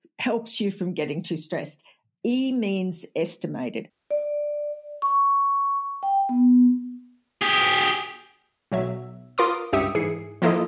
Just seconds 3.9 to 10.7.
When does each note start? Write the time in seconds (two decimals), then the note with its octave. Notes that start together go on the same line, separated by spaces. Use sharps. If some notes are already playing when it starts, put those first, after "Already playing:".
4.11 D5
5.02 C#6
6.03 G5
6.29 B3
7.42 G4 G#4
8.72 B1 F#3 E5
9.38 F4 A#4 B4 C6 D6 D#6
9.73 C#2 G2 G4 E5 D#6 C#7
9.95 G#2 E3 G#4 C7 C#7
10.42 F3 A#3 E4 F4 A4 D#5